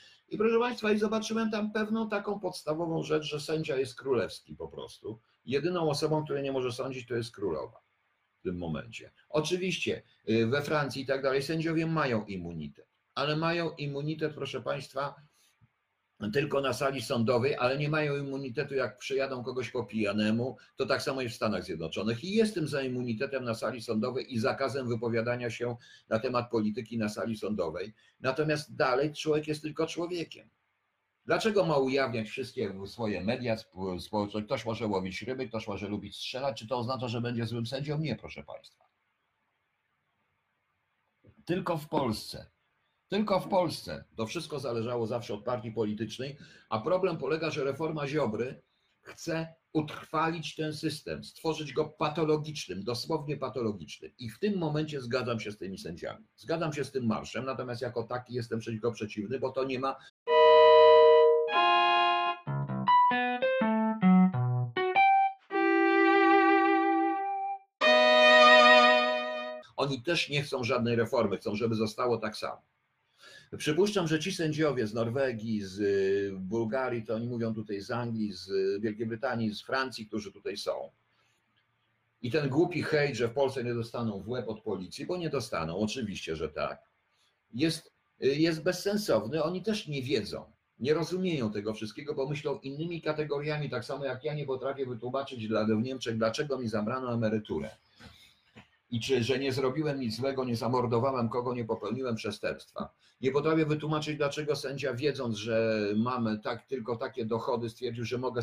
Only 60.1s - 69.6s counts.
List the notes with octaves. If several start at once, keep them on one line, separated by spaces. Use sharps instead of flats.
A#4 D#5 B5
F4 G#5
C#2
C2
B5
B3
C5
A3
F#3
B2
F#4
G5
E4 G4 G5
B3 D#5